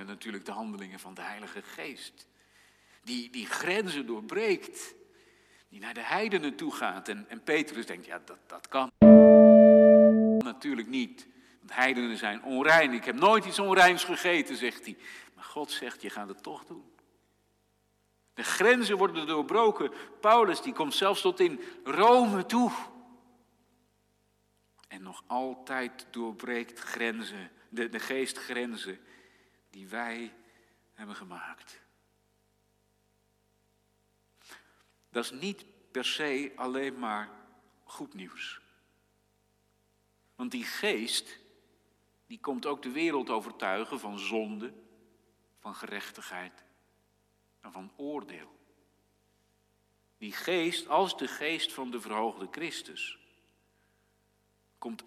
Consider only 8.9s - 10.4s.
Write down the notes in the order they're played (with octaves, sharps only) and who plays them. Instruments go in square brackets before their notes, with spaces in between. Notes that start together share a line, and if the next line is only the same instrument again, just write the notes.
[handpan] A3 [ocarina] D5